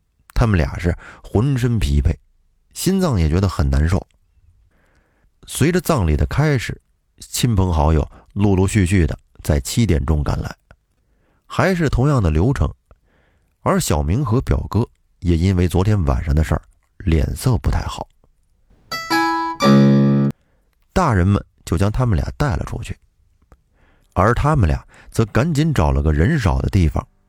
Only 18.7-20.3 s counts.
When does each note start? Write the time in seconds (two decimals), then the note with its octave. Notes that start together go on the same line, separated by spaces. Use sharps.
18.92 E5
19.11 E4 G#5
19.60 C#2 C#4 D6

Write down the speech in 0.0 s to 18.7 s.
他们俩是浑身疲惫，心脏也觉得很难受。随着葬礼的开始。亲朋好友陆陆续续的在七点钟赶来，还是同样的流程。而小明和表哥也因为昨天晚上的事儿，脸色不太好。